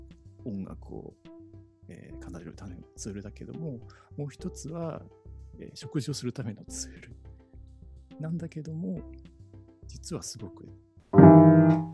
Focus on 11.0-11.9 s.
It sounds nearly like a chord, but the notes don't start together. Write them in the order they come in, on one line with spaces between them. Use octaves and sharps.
G2 D#3 E3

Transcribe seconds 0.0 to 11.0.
音楽をえー奏でるためのツールだけども、もう一つは、えー食事をするためのツールなんだけども、実はすごく